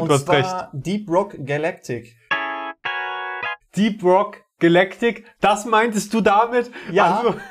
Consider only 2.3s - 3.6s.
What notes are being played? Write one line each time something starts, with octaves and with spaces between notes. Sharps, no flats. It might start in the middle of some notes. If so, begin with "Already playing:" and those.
C#4 E4 G#4 A4 C#5
F#4 A#4 B4 C#5 G#5
B4 D#5 F5 G#5 C6